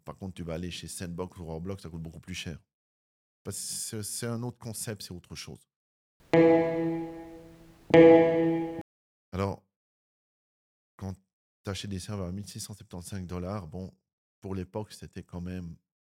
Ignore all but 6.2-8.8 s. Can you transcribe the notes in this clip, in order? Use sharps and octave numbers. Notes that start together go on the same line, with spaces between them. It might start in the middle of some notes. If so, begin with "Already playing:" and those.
E3
E3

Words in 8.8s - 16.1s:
Alors, quand tu achètes des serveurs à 1675 dollars, bon, pour l'époque, c'était quand même